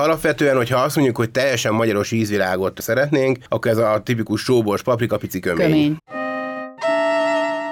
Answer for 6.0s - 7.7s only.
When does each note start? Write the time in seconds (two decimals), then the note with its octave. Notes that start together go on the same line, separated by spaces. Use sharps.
6.10 C4 D#5
6.81 D4 E5 A#5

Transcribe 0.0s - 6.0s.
alapvetően, hogyha azt mondjuk, hogy teljesen magyaros ízvilágot szeretnénk, akkor ez a tipikus sóbors paprika pici kömény. kömény.